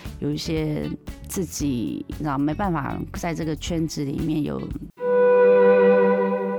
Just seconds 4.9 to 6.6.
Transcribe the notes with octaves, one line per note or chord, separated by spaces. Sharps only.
G3 B4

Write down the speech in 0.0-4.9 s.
有一些自己然后没办法在这个圈子里面有